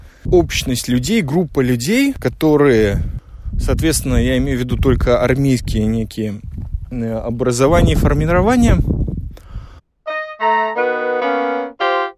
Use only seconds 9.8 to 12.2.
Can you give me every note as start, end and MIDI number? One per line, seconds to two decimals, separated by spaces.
10.07 10.32 75
10.40 10.70 57
10.40 10.70 82
10.76 11.20 51
10.76 11.20 59
10.76 11.20 66
10.76 11.20 71
10.76 11.20 75
11.22 11.66 58
11.22 11.66 59
11.22 11.66 61
11.80 12.06 65
11.80 12.06 67
11.80 12.06 72